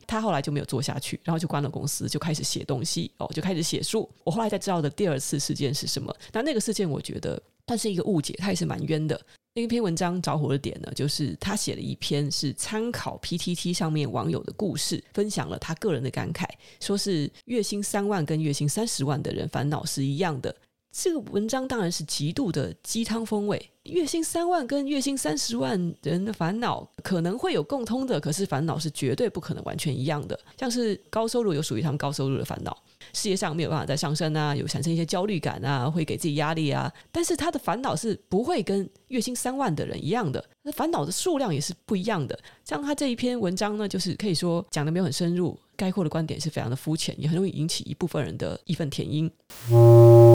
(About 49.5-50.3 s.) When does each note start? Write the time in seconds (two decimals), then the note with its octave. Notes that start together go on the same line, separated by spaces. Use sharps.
49.63 A#2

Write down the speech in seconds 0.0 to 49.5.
他后来就没有做下去，然后就关了公司，就开始写东西哦，就开始写书。我后来才知道的第二次事件是什么？那那个事件，我觉得它是一个误解，他也是蛮冤的。那一篇文章着火的点呢，就是他写了一篇是参考 PTT 上面网友的故事，分享了他个人的感慨，说是月薪三万跟月薪三十万的人烦恼是一样的。这个文章当然是极度的鸡汤风味，月薪三万跟月薪三十万人的烦恼可能会有共通的，可是烦恼是绝对不可能完全一样的。像是高收入有属于他们高收入的烦恼。事业上没有办法再上升啊，有产生一些焦虑感啊，会给自己压力啊。但是他的烦恼是不会跟月薪三万的人一样的，那烦恼的数量也是不一样的。像他这一篇文章呢，就是可以说讲的没有很深入，概括的观点是非常的肤浅，也很容易引起一部分人的义愤填膺。